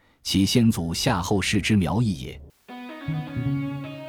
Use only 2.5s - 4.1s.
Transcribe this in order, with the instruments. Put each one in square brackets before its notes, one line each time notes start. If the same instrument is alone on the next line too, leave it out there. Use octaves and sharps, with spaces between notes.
[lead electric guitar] B3
D#4
C#4
[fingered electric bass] D#3
[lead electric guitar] B3
C#4
[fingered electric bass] B2
C#3
[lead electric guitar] D#4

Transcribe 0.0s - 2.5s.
其先祖夏后氏之苗裔也。